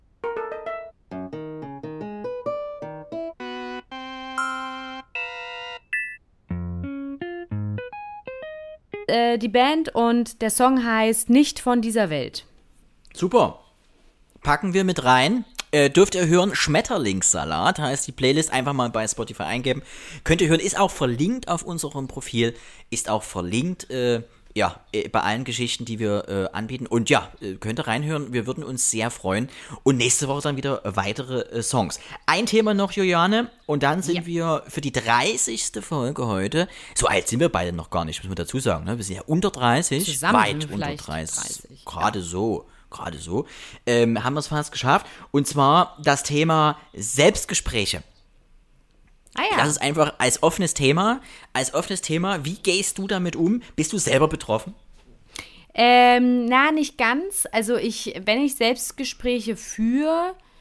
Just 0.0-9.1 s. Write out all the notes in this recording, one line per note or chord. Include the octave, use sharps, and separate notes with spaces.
A#4
A4
D#5
E5
F#2
D#3
C#3
D#3
G#3
B4
D5
D#3
E4
B3 F#4
C4 G5
C6 E6 F6
B4 F5 A#5 E7
A6 B6 E7
F2
C#4
F4
G#2
B4
G#5
C5
D#5
G#4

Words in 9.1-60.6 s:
äh, die Band und der Song heißt Nicht von dieser Welt. Super. Packen wir mit rein. Äh, dürft ihr hören, Schmetterlingssalat heißt die Playlist, einfach mal bei Spotify eingeben. Könnt ihr hören, ist auch verlinkt auf unserem Profil, ist auch verlinkt äh, ja, äh, bei allen Geschichten, die wir äh, anbieten. Und ja, äh, könnt ihr reinhören, wir würden uns sehr freuen. Und nächste Woche dann wieder weitere äh, Songs. Ein Thema noch, Juliane, und dann sind ja. wir für die 30. Folge heute. So alt sind wir beide noch gar nicht, muss man dazu sagen. Ne? Wir sind ja unter 30, Zusammen weit unter 30. 30 gerade ja. so. Gerade so. Ähm, haben wir es fast geschafft. Und zwar das Thema Selbstgespräche. Ah, ja. Das ist einfach als offenes Thema, als offenes Thema, wie gehst du damit um? Bist du selber betroffen? Ähm, na, nicht ganz. Also ich, wenn ich Selbstgespräche führe,